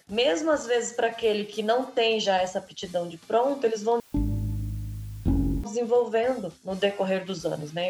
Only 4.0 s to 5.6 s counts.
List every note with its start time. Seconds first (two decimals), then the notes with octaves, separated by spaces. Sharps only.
4.14 G#1 D4
5.25 F1 C2 C4 C#4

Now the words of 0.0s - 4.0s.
Mesmo às vezes para aquele que não tem já essa aptidão de pronto, eles vão